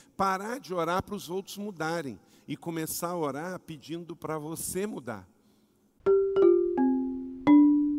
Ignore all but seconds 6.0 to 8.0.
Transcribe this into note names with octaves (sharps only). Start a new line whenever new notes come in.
G4
G4
F4
C4
D4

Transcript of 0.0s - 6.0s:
parar de orar para os outros mudarem e começar a orar pedindo para você mudar.